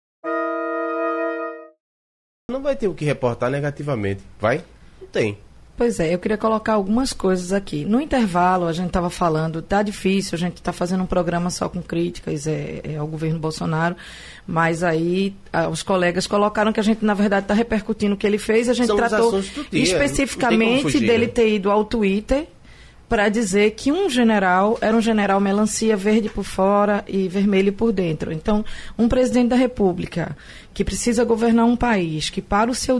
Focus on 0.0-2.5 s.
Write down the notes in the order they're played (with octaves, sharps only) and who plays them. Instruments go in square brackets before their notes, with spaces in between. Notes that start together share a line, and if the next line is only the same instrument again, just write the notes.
[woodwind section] E4 A#4 D#5